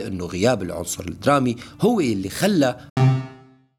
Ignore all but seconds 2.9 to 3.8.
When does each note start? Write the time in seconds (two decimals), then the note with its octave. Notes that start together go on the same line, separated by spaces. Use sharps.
2.97 C3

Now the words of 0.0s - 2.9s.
إنه غياب العنصر الدرامي هو اللي خلى